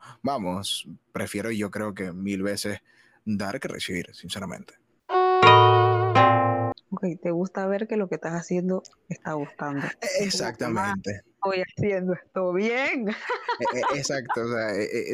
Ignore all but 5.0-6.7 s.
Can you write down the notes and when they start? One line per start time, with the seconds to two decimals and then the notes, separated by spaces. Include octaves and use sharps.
5.10 F#4
5.42 A2 A#4 D#5 B5
6.15 A#2 C4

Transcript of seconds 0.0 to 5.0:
vamos, prefiero yo creo que mil veces dar que recibir, sinceramente.